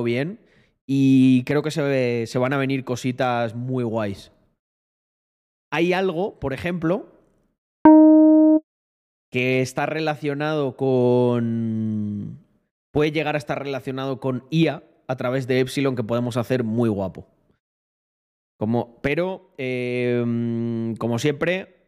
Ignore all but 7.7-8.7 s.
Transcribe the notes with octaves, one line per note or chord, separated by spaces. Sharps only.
D#4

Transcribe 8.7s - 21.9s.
que está relacionado con... Puede llegar a estar relacionado con IA a través de Epsilon que podemos hacer muy guapo. Como, pero, eh, como siempre,